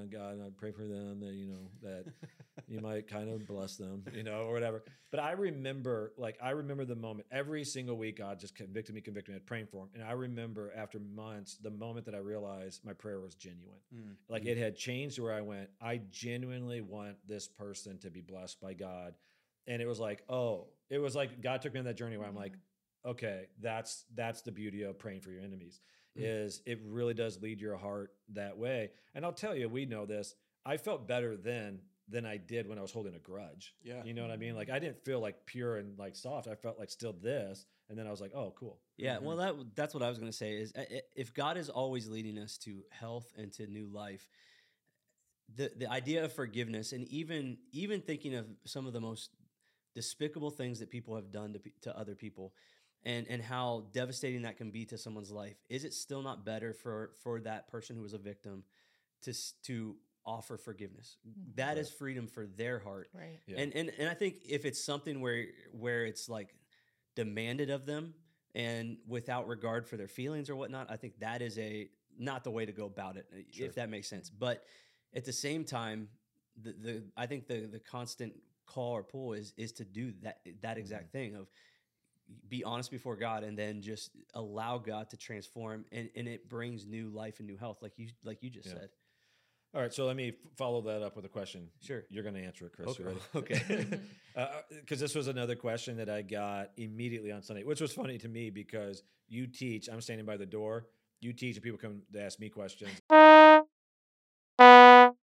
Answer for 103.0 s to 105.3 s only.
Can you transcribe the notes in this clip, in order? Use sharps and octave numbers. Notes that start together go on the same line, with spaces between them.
D#4
B3